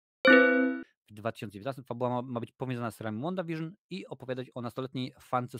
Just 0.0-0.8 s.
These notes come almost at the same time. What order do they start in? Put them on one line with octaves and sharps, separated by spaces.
C5 C4 E4 B4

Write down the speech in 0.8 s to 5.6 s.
W 2019 fabuła ma, ma być powiązana z serialem WandaVision i opowiadać o nastoletniej fance